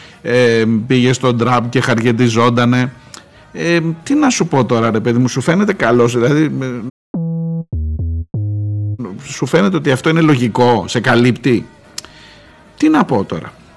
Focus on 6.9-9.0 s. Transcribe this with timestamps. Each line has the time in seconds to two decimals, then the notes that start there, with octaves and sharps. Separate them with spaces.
7.14 E3
7.73 D#2
7.99 E2
8.34 G#2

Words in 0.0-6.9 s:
ε, πήγε στον Τραμπ και χαργεντιζόντανε. Ε, τι να σου πω τώρα ρε παιδί μου, σου φαίνεται καλός, δηλαδή ε,